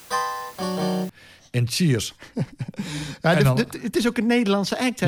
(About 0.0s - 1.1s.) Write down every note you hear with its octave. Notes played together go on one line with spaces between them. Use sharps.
B4 D#5 G5 A5 B5 C6
F#3 D4 F#4
D#3 F#3 D4